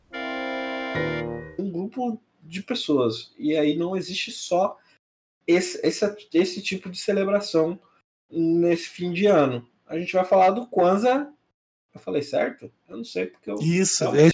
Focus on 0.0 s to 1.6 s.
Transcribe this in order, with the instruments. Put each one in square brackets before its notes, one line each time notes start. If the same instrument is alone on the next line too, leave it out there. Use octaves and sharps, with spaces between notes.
[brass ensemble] C4 E4 C5 [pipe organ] A#4 D5 F5
[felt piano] D#2 B4 A#6 [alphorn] A#2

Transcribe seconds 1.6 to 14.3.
um grupo de pessoas. E aí não existe só esse, esse, esse tipo de celebração nesse fim de ano. A gente vai falar do Kwanzaa. Eu falei certo? Eu não sei porque eu isso, é...